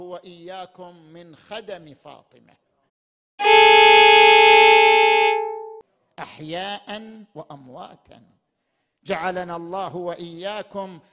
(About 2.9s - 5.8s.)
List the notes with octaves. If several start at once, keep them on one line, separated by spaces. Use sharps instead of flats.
G#4 A4